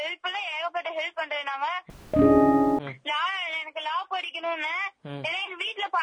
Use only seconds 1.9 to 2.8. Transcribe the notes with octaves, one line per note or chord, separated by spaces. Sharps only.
C#4 D4 E4 G#4 D#5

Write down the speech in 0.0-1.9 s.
ஹெல்ப் எல்லாம் ஏகப்பட்ட ஹெல்ப் பண்றேனாங்க.